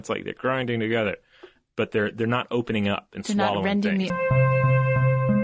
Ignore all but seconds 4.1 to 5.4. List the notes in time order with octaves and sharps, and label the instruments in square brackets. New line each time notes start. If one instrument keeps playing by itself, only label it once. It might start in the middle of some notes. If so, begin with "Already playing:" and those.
Already playing: [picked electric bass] F3 [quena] C5
[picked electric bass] C3
C3
C3
G#3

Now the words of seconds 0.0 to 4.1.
It's like they're grinding together, but they're they're not opening up and They're swallowing not rending things.